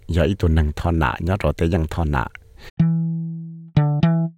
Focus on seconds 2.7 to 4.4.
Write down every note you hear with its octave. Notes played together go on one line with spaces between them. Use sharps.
E3
D3
E3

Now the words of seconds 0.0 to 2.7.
ยาอีตุนังทอนาเนี่ยเราแต่ยังทอนา